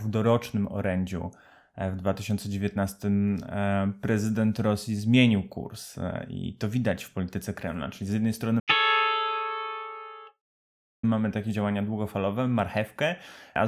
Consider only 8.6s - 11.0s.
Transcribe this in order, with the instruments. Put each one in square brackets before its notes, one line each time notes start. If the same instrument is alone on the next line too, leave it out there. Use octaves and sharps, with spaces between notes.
[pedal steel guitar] G#4 A4 C#5